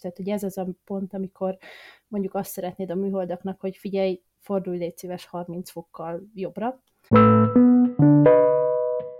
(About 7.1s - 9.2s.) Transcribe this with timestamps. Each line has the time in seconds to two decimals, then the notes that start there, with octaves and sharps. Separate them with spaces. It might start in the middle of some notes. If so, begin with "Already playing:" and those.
7.11 A2 A3 B4 E6
7.56 B3
7.99 D3 D4
8.26 B4 D#5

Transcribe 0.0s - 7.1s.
Tehát, hogy ez az a pont, amikor mondjuk azt szeretnéd a műholdaknak, hogy figyelj, fordulj légy szíves 30 fokkal jobbra,